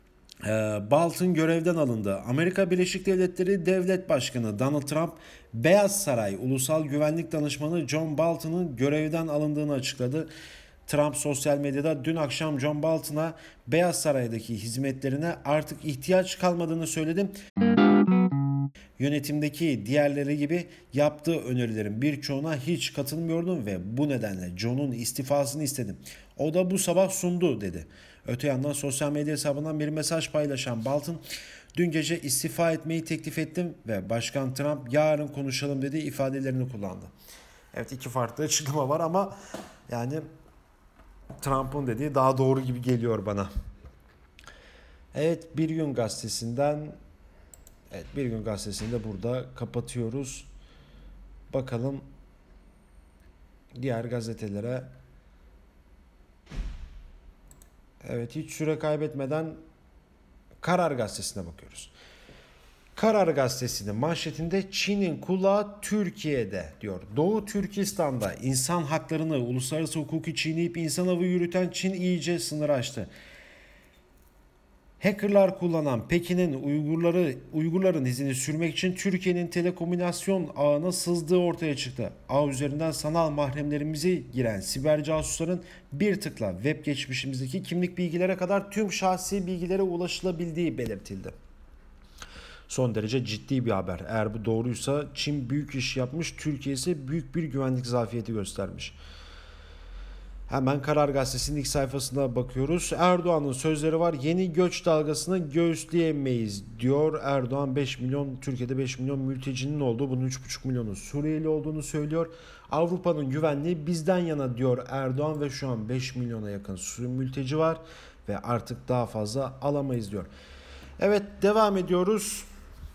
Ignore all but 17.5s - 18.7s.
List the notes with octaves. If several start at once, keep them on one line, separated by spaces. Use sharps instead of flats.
G2 A#3
G#3 B3 D4 F4 G4 F5
F#3 B3
C#3